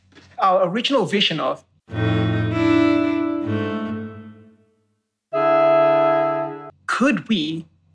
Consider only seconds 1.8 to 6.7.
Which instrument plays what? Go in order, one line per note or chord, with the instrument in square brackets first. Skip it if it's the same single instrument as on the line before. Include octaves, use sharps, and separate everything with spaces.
[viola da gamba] F2 A2 D#4
D4 E4
G#2 A3
[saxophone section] D3 E4 G#4 E5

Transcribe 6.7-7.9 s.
could we